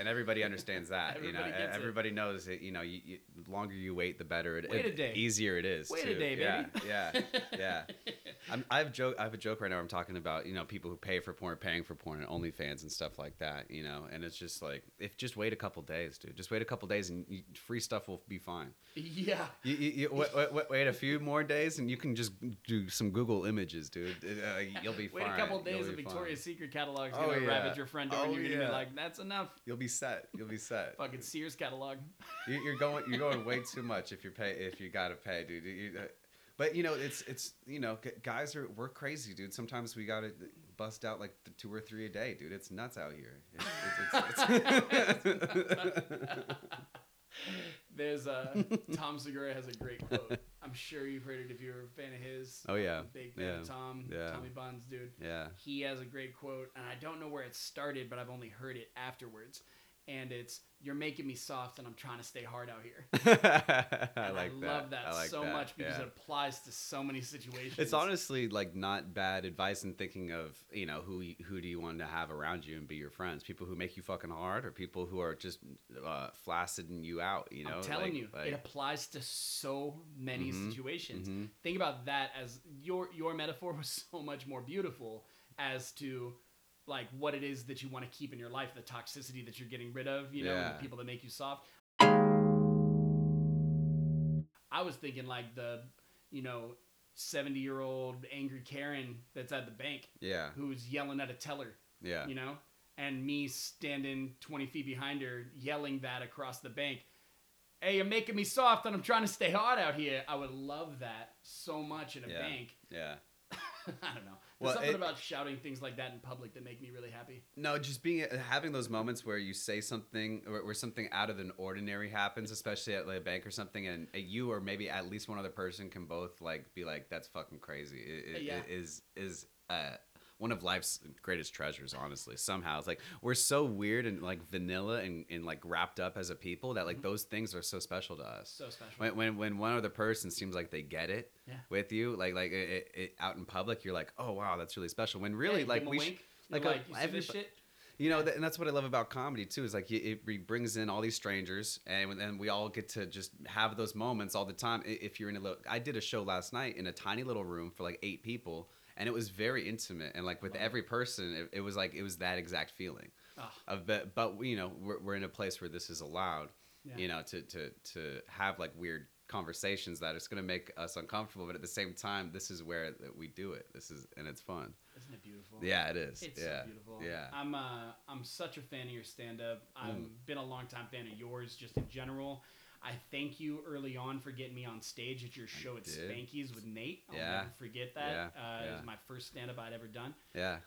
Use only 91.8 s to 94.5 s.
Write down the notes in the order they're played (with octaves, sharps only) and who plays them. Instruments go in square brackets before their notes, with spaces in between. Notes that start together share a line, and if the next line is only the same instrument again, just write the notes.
[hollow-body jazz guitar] D#2 G#3 F5 B5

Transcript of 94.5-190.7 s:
I was thinking like the, you know, 70 year old angry Karen that's at the bank yeah, who's yelling at a teller, yeah, you know, and me standing 20 feet behind her yelling that across the bank. Hey, you're making me soft and I'm trying to stay hard out here. I would love that so much in a Yeah. bank. yeah. I don't know. There's Well, something it- about shouting things like that in public that make me really happy. No, just being having those moments where you say something or where something out of the ordinary happens, especially at like, a bank or something, and you or maybe at least one other person can both like be like, "That's fucking crazy." It, it- Yeah. it is is uh, one of life's greatest treasures. Honestly, somehow it's like we're so weird and like vanilla and, and like wrapped up as a people that like those things are so special to us. Mm-hmm. So special. When, when when one other person seems like they get it Yeah. with you, like like it, it, it, out in public, you're like, oh wow, that's really special. When really, Yeah, like give 'em a we, sh- like, uh, you see shit? you know, th- and that's what I love about comedy too. Is like it, it brings in all these strangers, and then we all get to just have those moments all the time. If you're in a little, I did a show last night in a tiny little room for like eight people, and it was very intimate. And like with every person, it, it was like it was that exact feeling. Ah. Of but, but you know, we're, we're in a place where this is allowed. Yeah. You know, to to to have like weird conversations that it's going to make us uncomfortable, but at the same time, this is where that we do it. This is and it's fun. Isn't it beautiful? Yeah, it is. It's yeah. so beautiful. Yeah. I'm uh I'm such a fan of your stand up. I've Mm. been a long time fan of yours just in general. I thank you early on for getting me on stage at your show at did. Spanky's with Nate. I'll Yeah. never forget that. Yeah. Uh, It was my first stand up I'd ever done. Yeah.